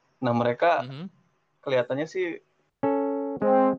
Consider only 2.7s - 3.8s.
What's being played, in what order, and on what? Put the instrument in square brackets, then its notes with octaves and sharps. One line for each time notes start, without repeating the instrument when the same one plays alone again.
[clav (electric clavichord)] C#4 A4
[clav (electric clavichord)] G#3 [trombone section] C4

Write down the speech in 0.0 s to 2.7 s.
Nah, mereka Mhm. kelihatannya sih